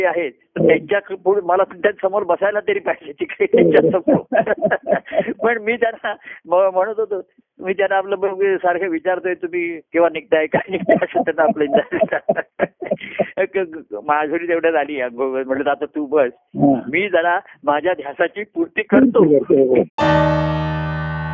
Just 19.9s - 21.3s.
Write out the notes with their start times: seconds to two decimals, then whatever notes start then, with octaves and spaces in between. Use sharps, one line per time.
19.98 D#2 D#4 D5 A5